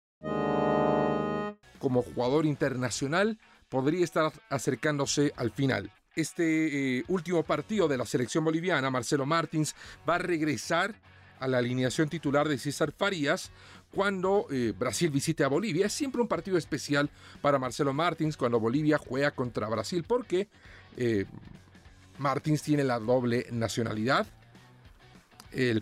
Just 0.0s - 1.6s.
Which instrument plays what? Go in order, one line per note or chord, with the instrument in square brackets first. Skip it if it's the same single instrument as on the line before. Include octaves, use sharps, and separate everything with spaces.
[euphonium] D#2 [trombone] D3 [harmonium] G#3 D#5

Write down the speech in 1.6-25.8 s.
como jugador internacional podría estar acercándose al final. Este eh, último partido de la selección boliviana, Marcelo Martins, va a regresar a la alineación titular de César Farías cuando eh, Brasil visite a Bolivia. Es siempre un partido especial para Marcelo Martins cuando Bolivia juega contra Brasil porque eh, Martins tiene la doble nacionalidad. El